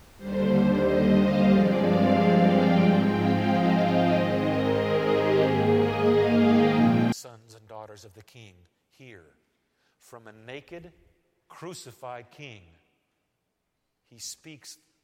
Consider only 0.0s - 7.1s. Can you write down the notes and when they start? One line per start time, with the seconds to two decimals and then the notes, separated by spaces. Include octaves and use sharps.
0.18 D#2 D3 G3 C5
0.84 D#5
1.16 F5
1.49 G2 F3 G#3 C4 D5
1.82 F5
2.14 F5
2.47 G5
2.80 G#2 F3 G#3 C4 G5
3.13 F5
3.46 D#5
3.78 D#5
4.11 G#2 D#3 G#3 C4 D#5
4.43 A#4
4.76 G#4
5.09 G4
5.42 G#2 D#3 A#3 G#4
5.74 D#5
6.07 F5
6.40 G5
6.72 A#2 F3 G#3 C4 G5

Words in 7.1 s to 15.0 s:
sons and daughters of the king hear from a naked, crucified king. He speaks,